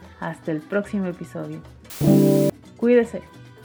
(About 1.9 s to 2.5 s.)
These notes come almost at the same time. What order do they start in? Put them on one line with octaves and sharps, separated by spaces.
D3 E4 G3 C4